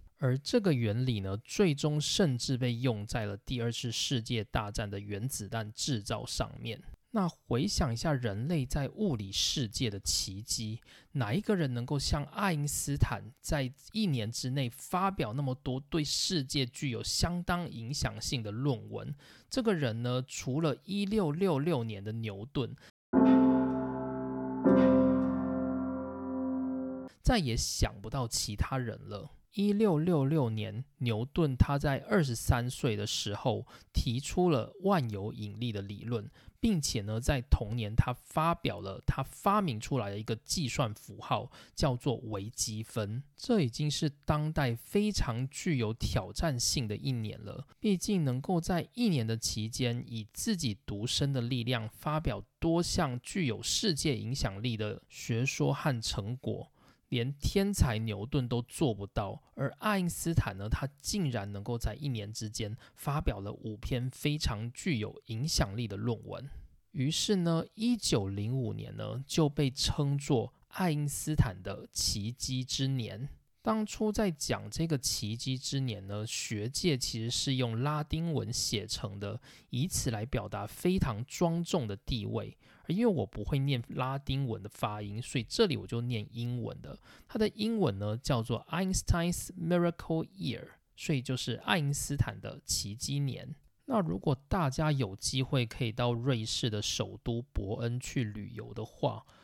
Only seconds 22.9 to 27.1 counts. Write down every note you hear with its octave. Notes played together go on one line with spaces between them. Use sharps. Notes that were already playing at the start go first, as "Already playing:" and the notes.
C2 C3 A3
F2 C3 G3 C4 G4